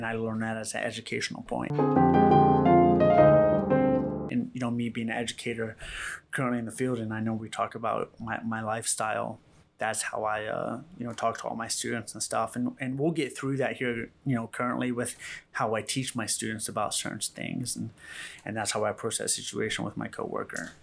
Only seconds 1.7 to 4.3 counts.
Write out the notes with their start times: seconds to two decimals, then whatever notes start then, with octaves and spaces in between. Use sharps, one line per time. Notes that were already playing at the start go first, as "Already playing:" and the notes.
Already playing: D3
1.79 C4 G#4 G#5
1.96 F2 G4 G5
2.14 G#3 G4 G5
2.31 D3 G4 G5
2.48 C4
2.65 F2 F4 F5
2.84 G#3
3.00 D3 D#5
3.10 F5
3.18 D2 D#4 D#5
3.35 D2
3.52 G3
3.69 D3 C4 C5
3.88 D2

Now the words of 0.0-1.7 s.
I learned that as an educational point.